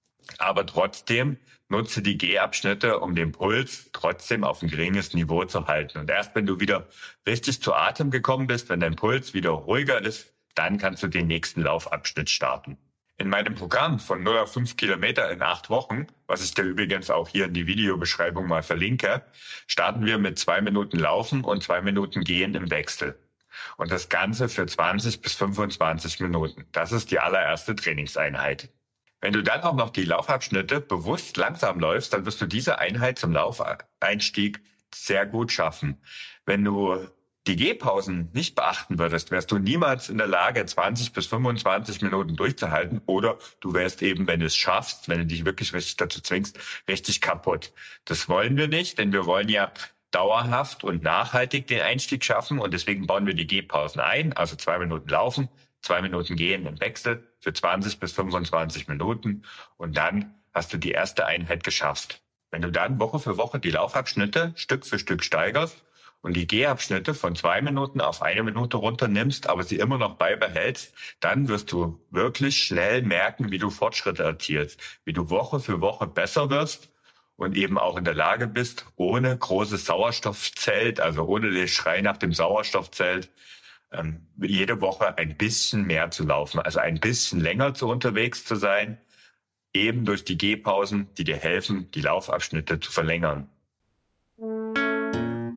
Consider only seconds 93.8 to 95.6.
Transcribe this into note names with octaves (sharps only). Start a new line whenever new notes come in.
A3
C#4
A#2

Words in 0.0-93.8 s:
aber trotzdem nutze die Gehabschnitte, um den Puls trotzdem auf ein geringes Niveau zu halten. Und erst wenn du wieder richtig zu Atem gekommen bist, wenn dein Puls wieder ruhiger ist, dann kannst du den nächsten Laufabschnitt starten. In meinem Programm von 0 auf 5 Kilometer in acht Wochen, was ich dir übrigens auch hier in die Videobeschreibung mal verlinke, starten wir mit zwei Minuten Laufen und zwei Minuten Gehen im Wechsel. Und das Ganze für 20 bis 25 Minuten. Das ist die allererste Trainingseinheit. Wenn du dann auch noch die Laufabschnitte bewusst langsam läufst, dann wirst du diese Einheit zum Laufeinstieg sehr gut schaffen. Wenn du die Gehpausen nicht beachten würdest, wärst du niemals in der Lage, 20 bis 25 Minuten durchzuhalten. Oder du wärst eben, wenn du es schaffst, wenn du dich wirklich richtig dazu zwingst, richtig kaputt. Das wollen wir nicht, denn wir wollen ja dauerhaft und nachhaltig den Einstieg schaffen. Und deswegen bauen wir die Gehpausen ein, also zwei Minuten laufen, zwei Minuten gehen im Wechsel für 20 bis 25 Minuten. Und dann hast du die erste Einheit geschafft. Wenn du dann Woche für Woche die Laufabschnitte Stück für Stück steigerst und die Gehabschnitte von zwei Minuten auf eine Minute runternimmst, aber sie immer noch beibehältst, dann wirst du wirklich schnell merken, wie du Fortschritte erzielst, wie du Woche für Woche besser wirst und eben auch in der Lage bist, ohne großes Sauerstoffzelt, also ohne den Schrei nach dem Sauerstoffzelt, ähm, jede Woche ein bisschen mehr zu laufen, also ein bisschen länger zu unterwegs zu sein, eben durch die Gehpausen, die dir helfen, die Laufabschnitte zu verlängern.